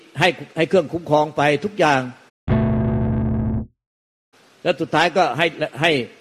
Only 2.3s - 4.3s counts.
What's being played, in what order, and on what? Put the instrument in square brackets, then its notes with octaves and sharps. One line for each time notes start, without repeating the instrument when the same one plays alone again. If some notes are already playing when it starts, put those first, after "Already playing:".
[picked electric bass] D1 G1 B2 A3